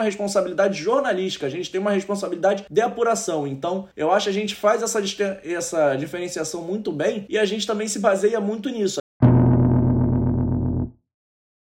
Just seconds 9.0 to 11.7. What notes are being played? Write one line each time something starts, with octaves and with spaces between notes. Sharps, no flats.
F1 B2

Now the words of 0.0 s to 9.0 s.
responsabilidade jornalística, a gente tem uma responsabilidade de apuração. Então, eu acho que a gente faz essa, essa diferenciação muito bem e a gente também se baseia muito nisso.